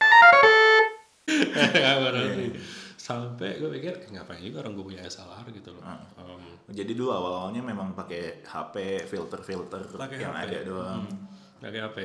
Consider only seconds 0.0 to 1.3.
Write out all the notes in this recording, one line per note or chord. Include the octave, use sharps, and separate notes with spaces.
A5
A#5
F5
C#5
A4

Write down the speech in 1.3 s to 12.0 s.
iPhone only sampai gue pikir "Eh, ngapain juga orang gue punya SLR gitu loh. Um, Jadi dulu awal-awalnya memang pakai HP filter-filter pakai yang HP. ada doang. Hmm, pakai HP.